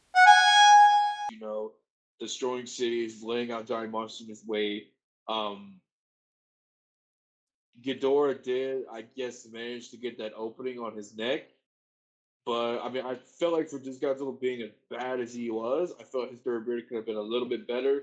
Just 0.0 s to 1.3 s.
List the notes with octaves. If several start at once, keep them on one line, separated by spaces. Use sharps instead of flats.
F#5
G#5